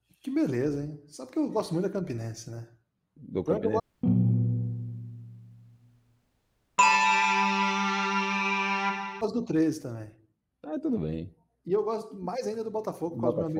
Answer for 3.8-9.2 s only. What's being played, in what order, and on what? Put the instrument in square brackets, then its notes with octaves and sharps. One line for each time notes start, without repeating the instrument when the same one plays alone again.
[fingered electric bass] A#2 F#3 B3
[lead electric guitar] G3 [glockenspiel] A5 D#7 E7 [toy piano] B5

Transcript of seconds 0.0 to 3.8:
Que beleza, hein? Sabe que eu gosto muito da Campinense, né? Do Pior que eu Campinense.